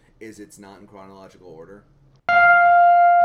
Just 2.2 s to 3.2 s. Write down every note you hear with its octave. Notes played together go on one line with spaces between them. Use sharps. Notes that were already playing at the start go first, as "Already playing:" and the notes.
F5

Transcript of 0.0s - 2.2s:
is it's not in chronological order.